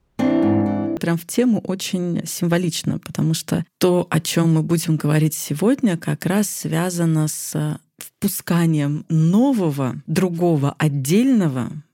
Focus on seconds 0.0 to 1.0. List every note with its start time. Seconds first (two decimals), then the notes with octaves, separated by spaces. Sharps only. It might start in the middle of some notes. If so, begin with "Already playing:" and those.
0.19 E3 C4 D4
0.42 G#2
0.66 E3